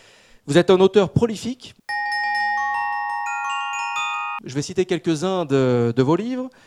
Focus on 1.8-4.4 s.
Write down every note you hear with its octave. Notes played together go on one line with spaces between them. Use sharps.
G#5 A#6
G#5
A#6
G#5
A#6
G#5
C#6
A#5
A#5
A#5
F6 D#7
C#6
F7
C#6
D#7
A#5
D#6 D#7
D#6